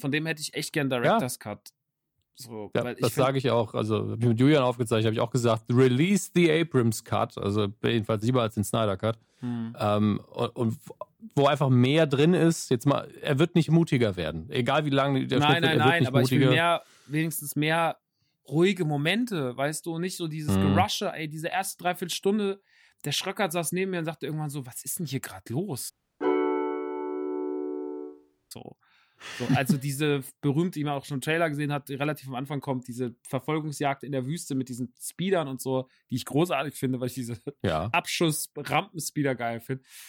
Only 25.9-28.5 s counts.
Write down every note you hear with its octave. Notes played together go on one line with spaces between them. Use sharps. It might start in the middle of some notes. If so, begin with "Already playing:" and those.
D4 F#4 A4 B4 F#5 B5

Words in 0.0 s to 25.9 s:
Von dem hätte ich echt gern Director's Cut. So, Ja, ich das sage ich auch. Also hab ich mit Julian aufgezeichnet, habe ich auch gesagt, release the Abrams Cut, also jedenfalls lieber als den Snyder Cut. Hm. Ähm, und, und wo einfach mehr drin ist, jetzt mal, er wird nicht mutiger werden. Egal wie lange der nein, Schnitt wird, nein, er wird nein, nicht aber ich will mutiger. mehr, wenigstens mehr ruhige Momente, weißt du, nicht so dieses Mhm. Gerusche, ey, diese erste Dreiviertelstunde, der Schröckert saß neben mir und sagte irgendwann so, was ist denn hier gerade los,